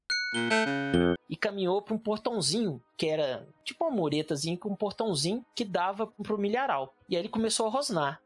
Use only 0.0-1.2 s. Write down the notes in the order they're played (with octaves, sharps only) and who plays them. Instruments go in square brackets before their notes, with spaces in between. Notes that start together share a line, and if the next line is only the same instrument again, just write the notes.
[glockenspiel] F#6 C#7
[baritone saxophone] A#2 [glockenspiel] G7
[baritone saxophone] A3 [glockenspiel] G6
[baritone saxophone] C#3
[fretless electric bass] F2 [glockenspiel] G7